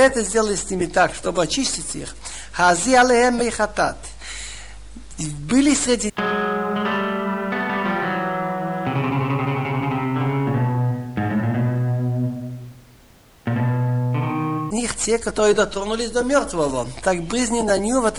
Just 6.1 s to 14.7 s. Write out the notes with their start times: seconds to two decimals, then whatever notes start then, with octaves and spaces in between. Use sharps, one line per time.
6.18 F#3 G#3
6.76 G#3
6.85 G3 A3
7.52 A3 B3
7.69 G3 A3
7.85 F3 G3
8.02 E3 F#3
8.87 C3
8.95 C#3
9.04 C3
9.12 C#3
9.21 C3
9.30 C#3
9.39 C3
9.47 C#3
9.56 C3
9.65 C#3
9.74 C3
9.83 C#3
9.91 C3
10.16 D3
10.21 C#3
10.47 A#2
10.54 B2
11.17 G#2
11.30 A2
11.43 A#2
11.54 B2
13.47 A#2
13.56 B2
14.14 D3
14.22 D#3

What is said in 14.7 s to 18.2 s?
них те, которые дотронулись до мертвого. Так брызни на нее вот